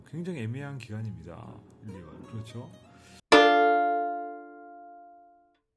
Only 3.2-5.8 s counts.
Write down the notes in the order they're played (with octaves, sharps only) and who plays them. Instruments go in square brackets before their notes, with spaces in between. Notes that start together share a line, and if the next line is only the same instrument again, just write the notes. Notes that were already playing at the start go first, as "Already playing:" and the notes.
[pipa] D4 F4 [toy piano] A4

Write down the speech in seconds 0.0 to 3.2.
굉장히 애매한 기간입니다. 1, 2월 그렇죠?